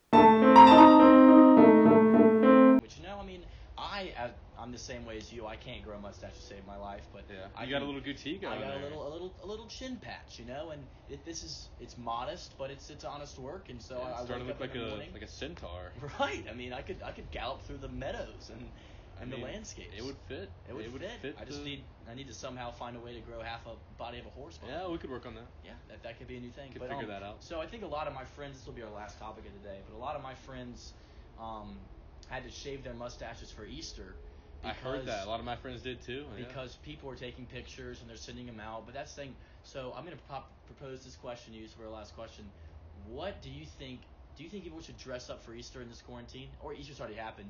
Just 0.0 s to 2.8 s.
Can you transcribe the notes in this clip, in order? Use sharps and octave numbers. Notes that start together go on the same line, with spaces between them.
A3 A5
C4
A#5
D#4 A5
A#5
C4
D#4
A3
A3
A3
C4